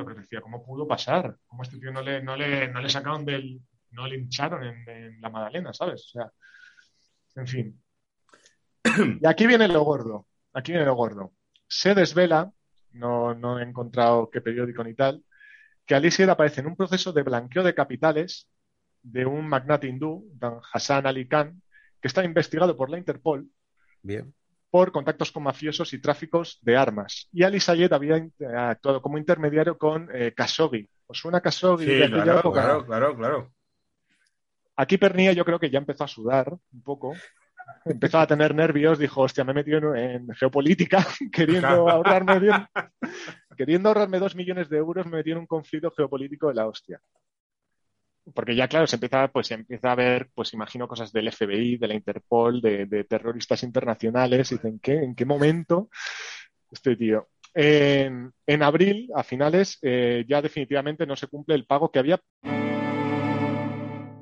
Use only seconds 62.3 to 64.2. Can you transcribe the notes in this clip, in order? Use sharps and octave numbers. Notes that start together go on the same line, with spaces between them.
A2 D3 B3 C#4 D4 A4